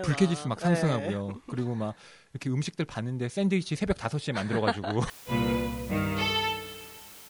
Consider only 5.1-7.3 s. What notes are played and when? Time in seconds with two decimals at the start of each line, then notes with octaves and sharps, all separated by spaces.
5.28 C2 A#2 B4
5.88 G2 D#3
6.18 A4